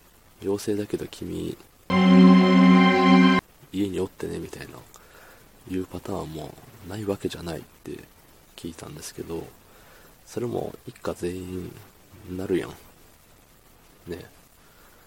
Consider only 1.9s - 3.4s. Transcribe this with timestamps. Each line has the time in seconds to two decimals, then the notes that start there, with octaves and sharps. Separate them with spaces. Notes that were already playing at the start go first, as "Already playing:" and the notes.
Already playing: F#2 F#3 C4 C6
2.68 G5